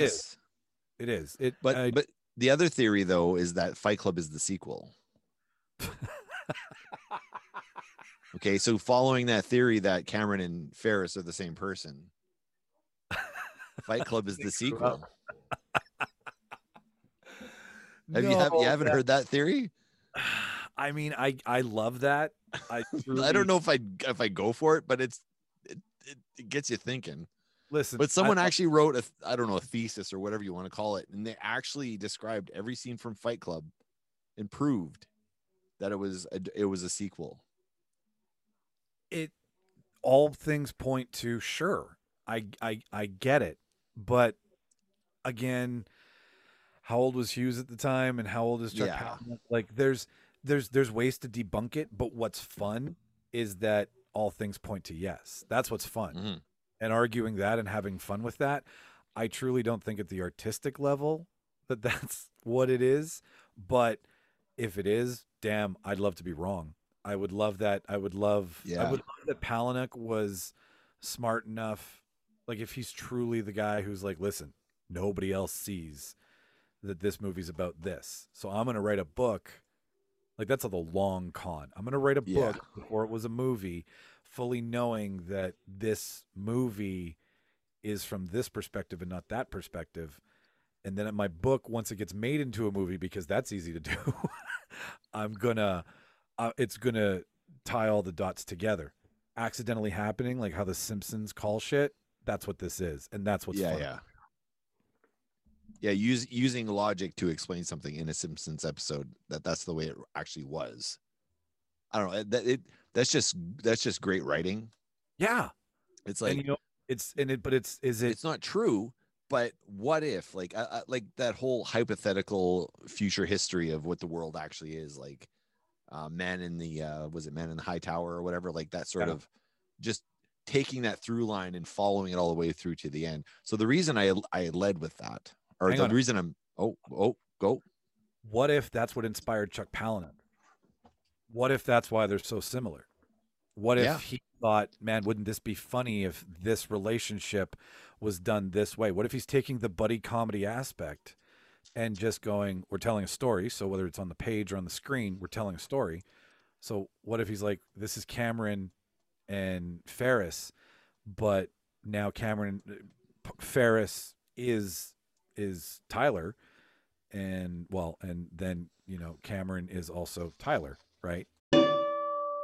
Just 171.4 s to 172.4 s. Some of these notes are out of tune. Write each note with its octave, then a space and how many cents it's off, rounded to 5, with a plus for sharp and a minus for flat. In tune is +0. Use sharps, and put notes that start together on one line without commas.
D5 -20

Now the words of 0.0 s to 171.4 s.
is. it is it But I- but the other theory though is that Fight Club is the sequel. okay, so following that theory that Cameron and Ferris are the same person, Fight Club is the sequel. Have you have, you haven't that- heard that theory? i mean i i love that i I don't know if I if I go for it, but it's it, it, it gets you thinking. Listen, But someone I- actually wrote a I don't know a thesis or whatever you want to call it, and they actually described every scene from Fight Club and proved that it was a, it was a sequel. it all things point to sure I, I i get it but again how old was hughes at the time and how old is chuck Yeah. Palahniuk? like there's there's there's ways to debunk it but what's fun is that all things point to yes that's what's fun Mhm. and arguing that and having fun with that i truly don't think at the artistic level that that's what it is but if it is damn i'd love to be wrong i would love that i would love Yeah. i would love that Palahniuk was smart enough like if he's truly the guy who's like listen nobody else sees that this movie's about this. So i'm going to write a book. Like that's a the long con. I'm going to write a Yeah. book before it was a movie fully knowing that this movie is from this perspective and not that perspective. And then in my book once it gets made into a movie because that's easy to do i'm gonna uh, it's gonna tie all the dots together. Accidentally happening like how the simpsons call shit that's what this is and that's what's yeah, fun. yeah, yeah. Use using logic to explain something in a Simpsons episode that that's the way it actually was. I don't know that it that's just that's just great writing. yeah It's like you know it's and it but it's is it it's not true but what if like I, I, like that whole hypothetical future history of what the world actually is like uh, man in the uh was it man in the high tower or whatever like that sort Yeah. of just taking that through line and following it all the way through to the end so the reason i i led with that or Hang the on. reason i'm oh oh go what if that's what inspired Chuck Palahniuk? What if that's why they're so similar? What if Yeah. he thought, man, wouldn't this be funny if this relationship was done this way? What if he's taking the buddy comedy aspect and just going, we're telling a story. So whether it's on the page or on the screen, we're telling a story. So what if he's like, this is Cameron and Ferris, but now Cameron Ferris is is Tyler, and well, and then you know Cameron is also Tyler, right?